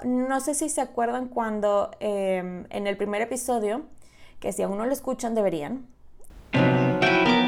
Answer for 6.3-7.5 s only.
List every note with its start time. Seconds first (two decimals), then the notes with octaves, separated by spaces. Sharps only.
6.54 C3 F3 F#3 B3 D#4
7.02 E4 F#4 G5 G#5 B5
7.26 B3 A#4 D6